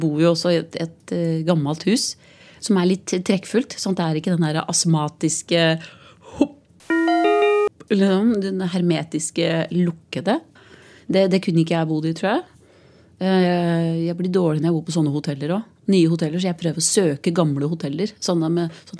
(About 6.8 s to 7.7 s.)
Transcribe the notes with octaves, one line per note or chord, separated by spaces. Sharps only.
E4
F5
G#4
G#4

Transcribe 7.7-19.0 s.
liksom, den hermetiske lukkede. Det, det kunne ikke jeg bodd i, tror jeg. Jeg blir dårlig når jeg bor på sånne hoteller òg nye hoteller, så jeg prøver å søke gamle hoteller. Sånn at